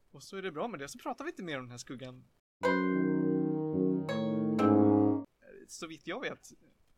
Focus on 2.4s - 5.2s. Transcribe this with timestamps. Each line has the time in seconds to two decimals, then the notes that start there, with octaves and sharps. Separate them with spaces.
2.63 F#2 B4 C5
2.94 D#3
3.73 F#2
4.09 A2 C#5
4.59 G#2 E3 A#3 C4 C#4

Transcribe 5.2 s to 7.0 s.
eh, så vitt jag vet.